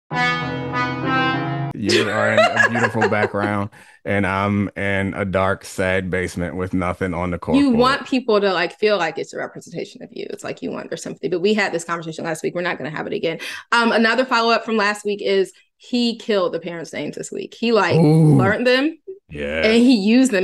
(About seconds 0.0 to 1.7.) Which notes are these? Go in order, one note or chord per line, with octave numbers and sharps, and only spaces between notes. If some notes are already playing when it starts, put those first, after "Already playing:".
E2 B3
F1
F1 B3
E3 C4
C#3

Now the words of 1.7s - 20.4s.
You are in a beautiful background, and I'm in a dark, sad basement with nothing on the court. You want people to like feel like it's a representation of you. It's like you want their sympathy. But we had this conversation last week. We're not going to have it again. Um, another follow up from last week is he killed the parents' names this week. He like Ooh. learned them Yeah. And he used them.